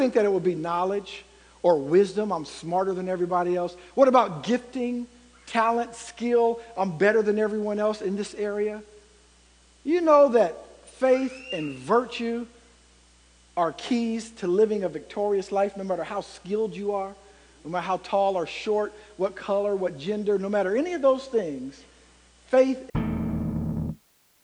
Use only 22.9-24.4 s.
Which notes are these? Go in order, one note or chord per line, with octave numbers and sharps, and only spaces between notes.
D#1 E2 D#3 A3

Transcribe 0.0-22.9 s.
think that it would be knowledge or wisdom. I'm smarter than everybody else. What about gifting, talent, skill? I'm better than everyone else in this area. You know that faith and virtue are keys to living a victorious life, no matter how skilled you are, no matter how tall or short, what color, what gender, no matter any of those things faith